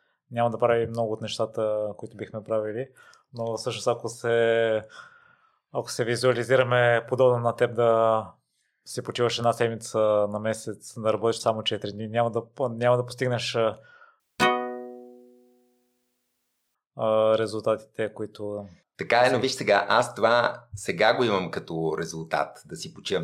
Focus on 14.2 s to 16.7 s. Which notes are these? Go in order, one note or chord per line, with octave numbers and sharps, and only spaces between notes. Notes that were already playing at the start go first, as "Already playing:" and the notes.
B3 F#4 D#5